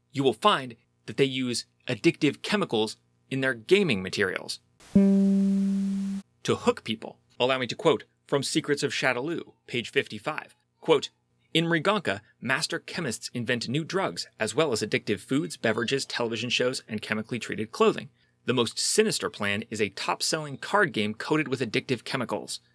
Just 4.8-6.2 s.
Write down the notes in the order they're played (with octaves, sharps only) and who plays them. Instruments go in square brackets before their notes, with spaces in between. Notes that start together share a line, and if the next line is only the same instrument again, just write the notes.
[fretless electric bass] G3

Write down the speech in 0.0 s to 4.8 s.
you will find that they use addictive chemicals in their gaming materials